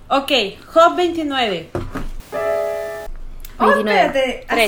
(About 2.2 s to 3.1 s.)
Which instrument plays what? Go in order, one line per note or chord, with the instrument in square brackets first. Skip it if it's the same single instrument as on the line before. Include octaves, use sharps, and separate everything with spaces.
[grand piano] G#4 D5 E5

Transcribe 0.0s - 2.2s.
Ok, Job 29.